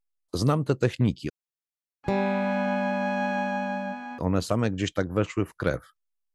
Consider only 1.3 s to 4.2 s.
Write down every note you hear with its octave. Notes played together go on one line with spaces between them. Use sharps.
G3 B3 G#5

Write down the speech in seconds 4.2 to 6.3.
One same gdzieś tak weszły w krew.